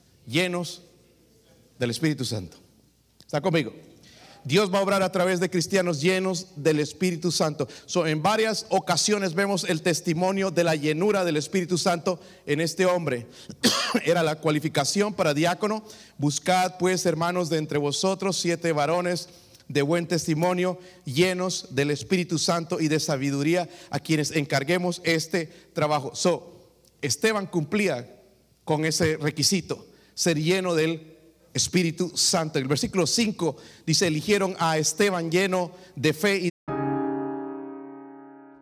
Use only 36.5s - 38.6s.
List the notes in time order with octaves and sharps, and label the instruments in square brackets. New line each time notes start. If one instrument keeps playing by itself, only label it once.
[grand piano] C#3 D#4 G4 G#5 D#6